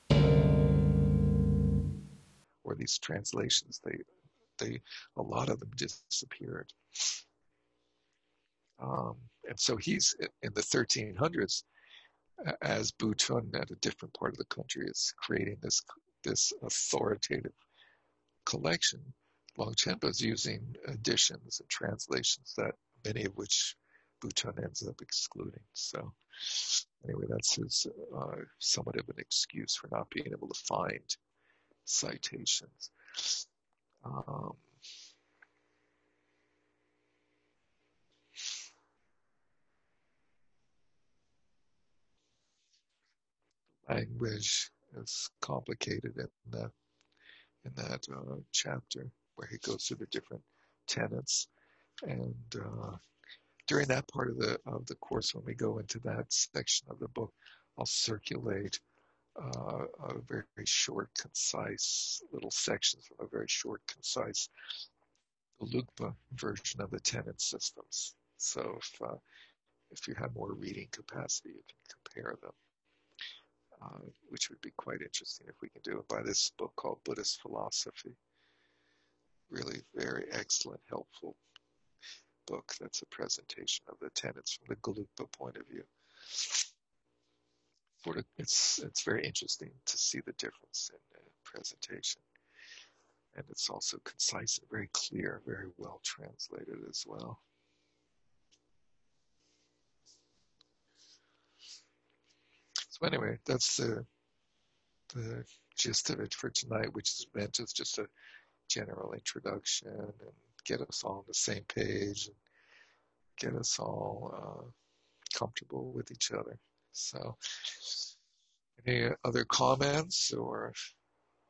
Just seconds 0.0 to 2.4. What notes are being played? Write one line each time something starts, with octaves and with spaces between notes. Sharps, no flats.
F#1 C2 D3 D#3